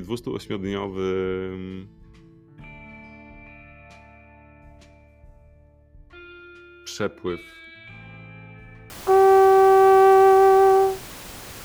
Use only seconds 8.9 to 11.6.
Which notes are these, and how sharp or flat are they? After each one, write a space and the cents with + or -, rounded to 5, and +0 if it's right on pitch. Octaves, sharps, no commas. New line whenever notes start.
G4 -30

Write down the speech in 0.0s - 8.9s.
208-dniowy przepływ